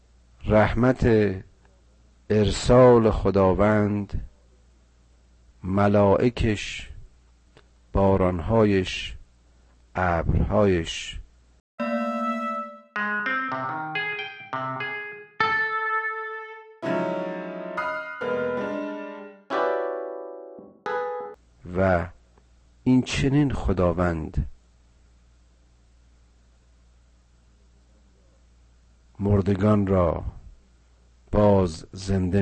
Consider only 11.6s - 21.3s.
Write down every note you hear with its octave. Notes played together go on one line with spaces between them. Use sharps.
A3 A#3 D5 E5
G#3
C4
C3
D#3
G#4
G5
C3
G#4
A4
F3 F#3 G#3 C#4 D#4 E4
D#5 B5 D#6 F6 F#6 C7
F1 G#3 A#3 B3 F6
G3 G#3 D4
C#4 E4 F#4 G4 B4 D5
G#4 A4 B4